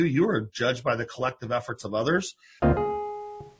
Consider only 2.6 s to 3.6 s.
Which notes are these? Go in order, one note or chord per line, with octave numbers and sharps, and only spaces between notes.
D2 A#3 C4 F4 D#5 F5
G#4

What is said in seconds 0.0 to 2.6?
You are judged by the collective efforts of others.